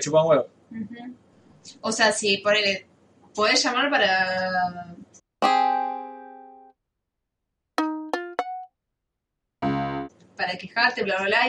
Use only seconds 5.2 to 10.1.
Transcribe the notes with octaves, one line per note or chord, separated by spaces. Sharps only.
C4 G4 G#4
D#4
F4
F#5
C#2